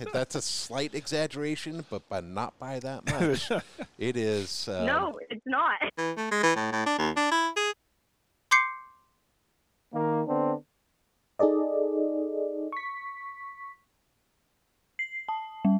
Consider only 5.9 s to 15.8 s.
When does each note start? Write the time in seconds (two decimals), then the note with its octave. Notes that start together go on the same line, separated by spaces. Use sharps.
5.98 E3
6.18 A3
6.31 G#3
6.43 E3
6.56 A2
6.72 A2
6.86 D4
6.99 D#2
7.17 D4
7.32 E4
7.57 G#4
8.51 C6 D6 G6 C7 C#7
9.94 D#3 A#3
10.27 D3 B3 C4 D4
11.39 D#4 G#4 A4 D5 D#5
12.72 C#6 B6
14.99 C7
15.29 A5
15.65 G3